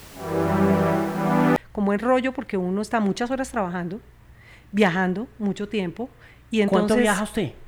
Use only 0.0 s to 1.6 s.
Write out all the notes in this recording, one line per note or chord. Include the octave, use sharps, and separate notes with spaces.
F#2 E3 G3
E3 G3 B3 D4